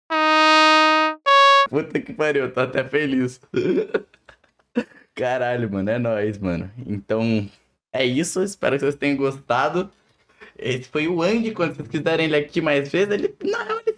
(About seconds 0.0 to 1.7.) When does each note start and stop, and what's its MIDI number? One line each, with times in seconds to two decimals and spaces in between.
0.12 1.12 63
1.27 1.63 73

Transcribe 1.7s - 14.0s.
Puta que pariu, eu tô até feliz. Caralho, mano, é nóis, mano. Então, é isso. Espero que vocês tenham gostado. Esse foi o Andy, quando vocês quiserem ele aqui mais vezes, ele, na real, ele